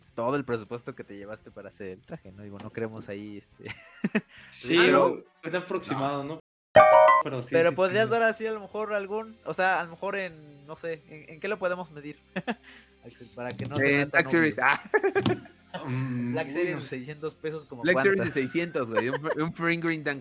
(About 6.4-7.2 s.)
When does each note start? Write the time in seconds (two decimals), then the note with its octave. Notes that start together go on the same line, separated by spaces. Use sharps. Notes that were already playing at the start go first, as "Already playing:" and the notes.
6.76 D#5 F#5 G5 D6 G6
6.92 C#5 A#5 B5
7.08 C6 B6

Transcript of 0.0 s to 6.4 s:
todo el presupuesto que te llevaste para hacer el traje, ¿no? Digo, no queremos ahí... Este... Sí, Ah, pero es aproximado, ¿no?